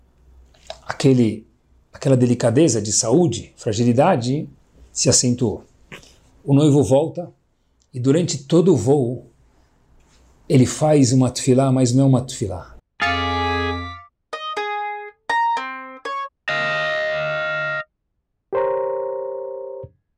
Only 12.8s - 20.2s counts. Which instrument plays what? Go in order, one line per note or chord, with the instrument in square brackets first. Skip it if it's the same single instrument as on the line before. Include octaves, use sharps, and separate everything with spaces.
[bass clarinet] F2 [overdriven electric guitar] G#4 [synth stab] F5 A6 C#7 [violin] D6 B6
[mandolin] D#5
G#4
A#5
C4
C#5
[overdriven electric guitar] D#5 F5
[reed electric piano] G4 A#4 C5 C#5 A#5